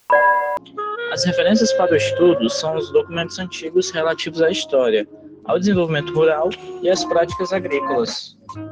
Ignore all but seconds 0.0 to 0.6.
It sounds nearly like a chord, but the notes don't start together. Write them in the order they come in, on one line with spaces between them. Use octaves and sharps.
B5 D5 F#5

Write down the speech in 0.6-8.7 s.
As referências para o estudo são os documentos antigos relativos à história, ao desenvolvimento rural e às práticas agrícolas.